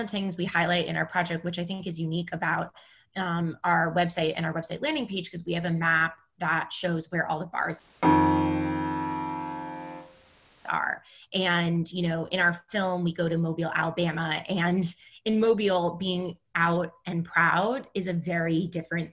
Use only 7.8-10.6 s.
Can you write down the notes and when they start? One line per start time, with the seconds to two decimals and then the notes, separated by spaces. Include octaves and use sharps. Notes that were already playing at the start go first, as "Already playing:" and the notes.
8.03 F2 D#3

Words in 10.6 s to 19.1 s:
are. And, you know, in our film, we go to Mobile, Alabama, and in Mobile, being out and proud is a very different